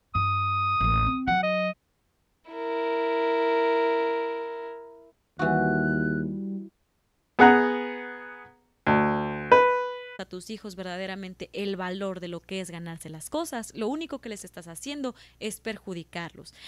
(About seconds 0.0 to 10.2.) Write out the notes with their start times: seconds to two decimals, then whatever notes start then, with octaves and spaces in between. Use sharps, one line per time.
0.15 G2 D#6
0.81 A1 D#2
1.06 C4
1.28 F#3 F#5
1.43 D#5
2.52 E4 A#4
5.39 D#2 E3 G3 F#4 F#6
7.39 B3 G#4 F#5 A#5
8.87 D2
9.52 B4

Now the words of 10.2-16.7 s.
a tus hijos verdaderamente el valor de lo que es ganarse las cosas, lo único que les estás haciendo es perjudicarlos.